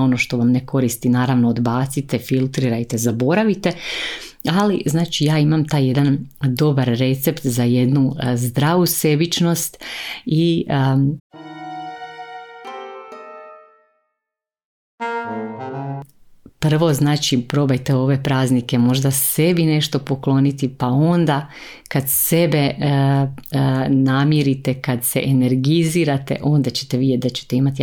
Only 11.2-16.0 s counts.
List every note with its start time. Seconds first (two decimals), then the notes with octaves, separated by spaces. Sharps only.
11.34 D#3 E4 A#4 F#5
11.96 F#6
12.64 G4 A4 C5
13.12 D#5
15.01 A#3
15.27 A2
15.58 C3
15.71 C#3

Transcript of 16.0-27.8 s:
prvo znači probajte ove praznike. Možda sebi nešto pokloniti pa onda kad sebe namirite kad se energizirate onda ćete vidjeti da ćete imati